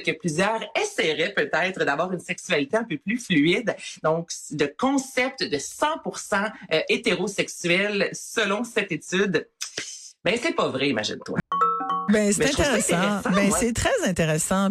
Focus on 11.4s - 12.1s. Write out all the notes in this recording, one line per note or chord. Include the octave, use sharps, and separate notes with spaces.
C#6
A#4 E6
C#4
C#6